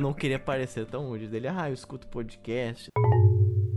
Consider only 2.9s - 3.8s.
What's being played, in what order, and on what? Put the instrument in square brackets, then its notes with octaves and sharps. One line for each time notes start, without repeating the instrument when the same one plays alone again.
[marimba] A#2
G#2
G2